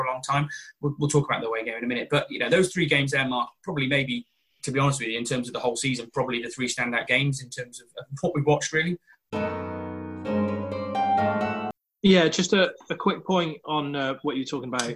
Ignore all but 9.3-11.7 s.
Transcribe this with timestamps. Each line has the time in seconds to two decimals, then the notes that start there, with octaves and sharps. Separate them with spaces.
9.33 F#2 D#3 G#3 B3 D#4 A4 B4
10.25 G2 E3 G#3 C#4 A#4 C5
10.48 B4 C#5
10.71 C5 D5
10.95 F5 G5
11.17 G#2 F3 A3 D#5 F5
11.41 E5 F#5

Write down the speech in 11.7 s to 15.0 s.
Yeah, just a, a quick point on uh, what you're talking about.